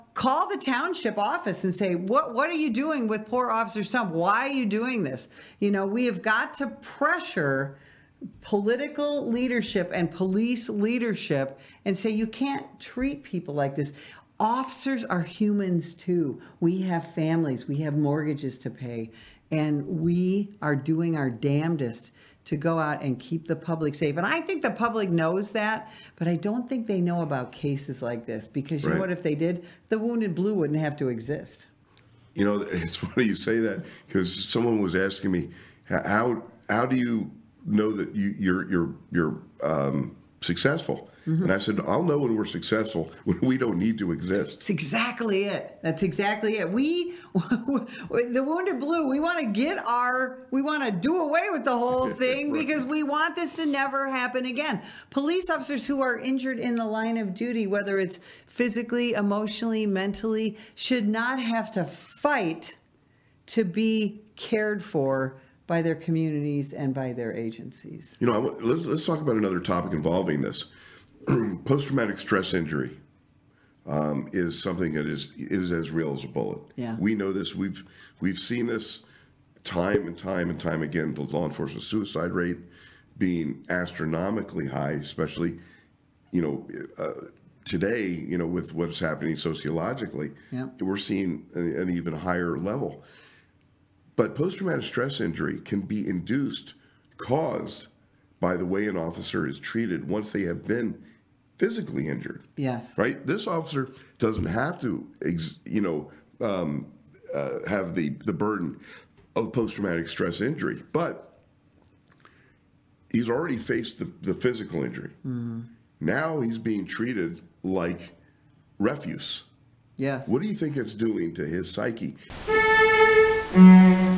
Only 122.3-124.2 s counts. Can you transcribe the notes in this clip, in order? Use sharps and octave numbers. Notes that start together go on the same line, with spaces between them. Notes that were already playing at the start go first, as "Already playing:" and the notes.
A4
F#3